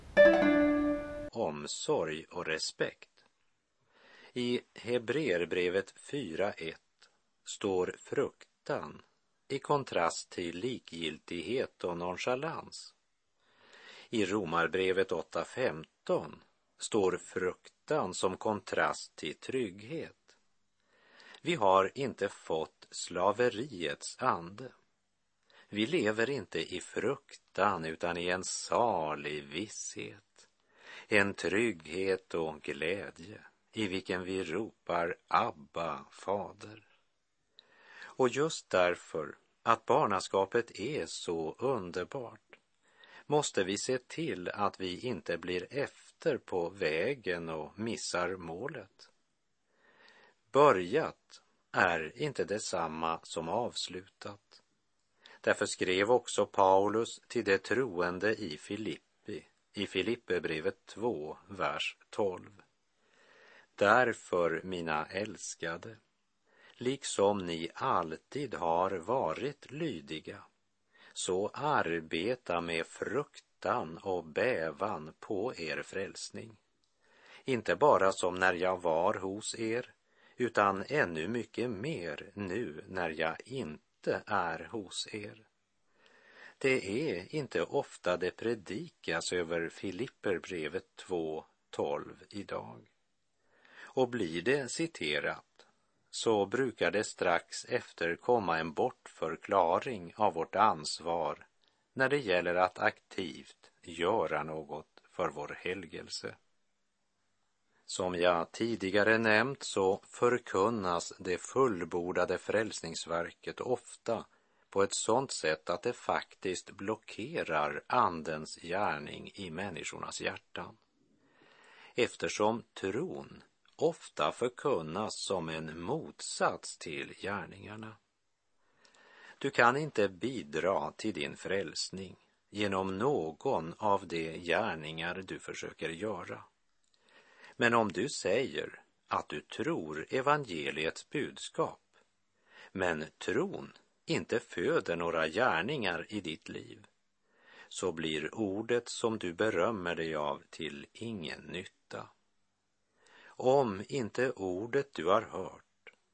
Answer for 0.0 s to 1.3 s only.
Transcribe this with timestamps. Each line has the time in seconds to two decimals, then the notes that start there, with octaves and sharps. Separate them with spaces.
0.17 D5
0.25 E4
0.33 F#5
0.42 D4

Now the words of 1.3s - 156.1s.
omsorg och respekt. I Hebreerbrevet 4.1 står frukt fruktan i kontrast till likgiltighet och nonchalans. I Romarbrevet 8.15 står fruktan som kontrast till trygghet. Vi har inte fått slaveriets ande. Vi lever inte i fruktan utan i en salig visshet, en trygghet och glädje i vilken vi ropar Abba, Fader. Och just därför att barnaskapet är så underbart måste vi se till att vi inte blir efter på vägen och missar målet. Börjat är inte detsamma som avslutat. Därför skrev också Paulus till de troende i Filippi, i Filipperbrevet 2, vers 12. Därför, mina älskade, liksom ni alltid har varit lydiga, så arbeta med fruktan och bävan på er frälsning. Inte bara som när jag var hos er, utan ännu mycket mer nu när jag inte är hos er. Det är inte ofta det predikas över Filipperbrevet 2.12 idag. Och blir det citerat så brukar det strax efter komma en bortförklaring av vårt ansvar när det gäller att aktivt göra något för vår helgelse. Som jag tidigare nämnt så förkunnas det fullbordade frälsningsverket ofta på ett sådant sätt att det faktiskt blockerar Andens gärning i människornas hjärtan. Eftersom tron ofta förkunnas som en motsats till gärningarna. Du kan inte bidra till din frälsning genom någon av de gärningar du försöker göra. Men om du säger att du tror evangeliets budskap, men tron inte föder några gärningar i ditt liv, så blir ordet som du berömmer dig av till ingen nytta om inte ordet du har hört